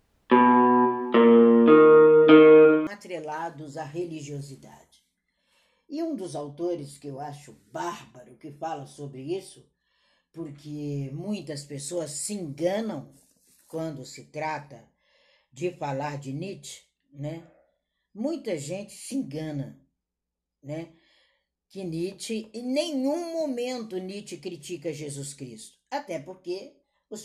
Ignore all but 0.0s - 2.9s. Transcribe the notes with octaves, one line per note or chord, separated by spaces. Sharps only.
B2
A#2
D#3
D#3